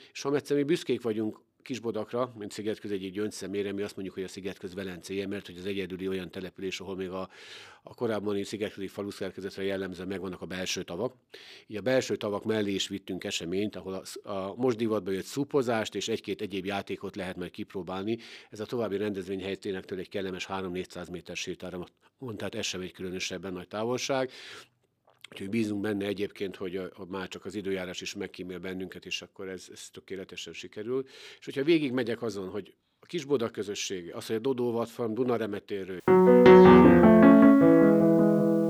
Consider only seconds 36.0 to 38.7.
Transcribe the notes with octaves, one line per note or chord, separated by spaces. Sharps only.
F#3
B3
F#3
E2
F3
A3
C#4
C#4
E3
G#3
E3
G#3
E3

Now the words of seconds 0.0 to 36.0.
És ha egyszer mi büszkék vagyunk Kisbodakra, mint Szigetköz egyik gyöngyszemére, mi azt mondjuk, hogy a Szigetköz Velencéje, mert hogy az egyedüli olyan település, ahol még a, a korábbi Szigetközi faluszerkezetre jellemzően megvannak a belső tavak. Így a belső tavak mellé is vittünk eseményt, ahol a, a most divatba jött szupozást és egy-két egyéb játékot lehet majd kipróbálni. Ez a további rendezvény tényleg egy kellemes 3-400 méter sétára van, tehát ez sem egy különösebben nagy távolság. Úgyhogy bízunk benne egyébként, hogy a, a már csak az időjárás is megkímél bennünket, és akkor ez, ez tökéletesen sikerül. És hogyha végig megyek azon, hogy a Kisboda közösség, az, hogy a Dodó Vatfarm Dunaremetéről